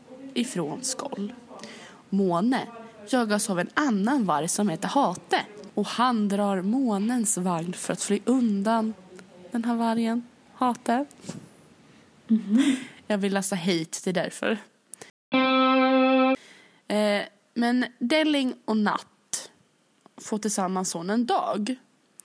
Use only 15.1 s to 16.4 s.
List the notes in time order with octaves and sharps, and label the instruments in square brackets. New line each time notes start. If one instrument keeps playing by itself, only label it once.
[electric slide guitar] C4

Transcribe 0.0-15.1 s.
ifrån Skoll. Måne jagas av en annan varg som heter Hate och han drar månens vagn för att fly undan den här vargen, Hate. Jag vill läsa hate, det är därför.